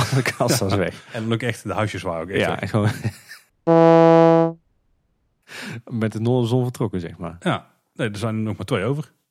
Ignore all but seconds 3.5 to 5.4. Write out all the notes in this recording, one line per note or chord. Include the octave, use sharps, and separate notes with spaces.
E3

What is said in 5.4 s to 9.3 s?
met de noorderzon vertrokken, zeg maar. Ja. Nee, er zijn er nog maar twee over.